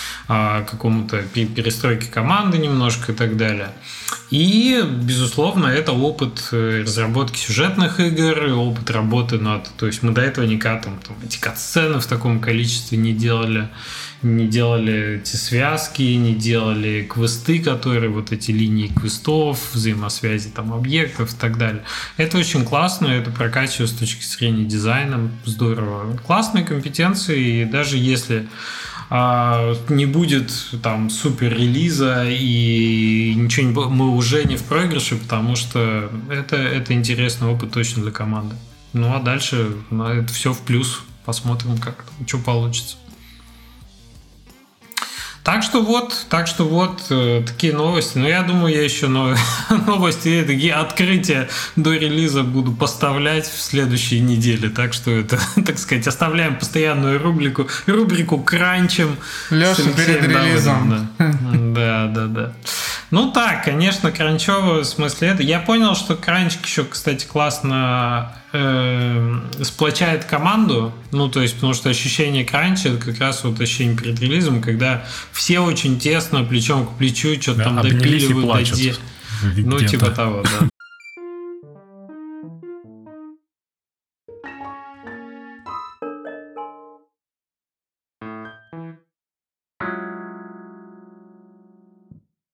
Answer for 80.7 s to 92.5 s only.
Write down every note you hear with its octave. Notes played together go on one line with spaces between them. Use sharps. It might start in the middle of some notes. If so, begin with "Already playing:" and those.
F6
D7
F4
D3
G3
D#4
E3
F4
A2
D#4
A#4
C#4 G#5 A#6 E7
G#5 C#6
A#3 A6
B5 C6 D#6 E6
D4 A4 A#4 C#5 A#5
C#5 D#5 A#5
A#4 G#5 C6
A2
G6
E3
F#3 G#3 C#4 E4 F4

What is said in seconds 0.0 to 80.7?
а, какому-то перестройке команды немножко и так далее. И, безусловно, это опыт э, разработки сюжетных игр, опыт работы над... То есть мы до этого никак там, там эти катсцены в таком количестве не делали не делали эти связки, не делали квесты, которые вот эти линии квестов, взаимосвязи там объектов и так далее. Это очень классно, это прокачивает с точки зрения дизайна, здорово. Классные компетенции, и даже если а, не будет там супер релиза и ничего не мы уже не в проигрыше, потому что это, это интересный опыт точно для команды. Ну а дальше ну, это все в плюс. Посмотрим, как что получится. Так что вот, так что вот э, такие новости. Но я думаю, я еще новости, такие открытия до релиза буду поставлять в следующей неделе. Так что это, так сказать, оставляем постоянную рубрику, рубрику кранчем. Леша перед релизом. Да, да, да. Ну так, конечно, кранчево в смысле это. Я понял, что кранчик еще, кстати, классно э, сплочает команду. Ну, то есть, потому что ощущение кранча это как раз вот ощущение перед релизом, когда все очень тесно, плечом к плечу, что-то да, там допиливают. Доде... Ну, типа того, да,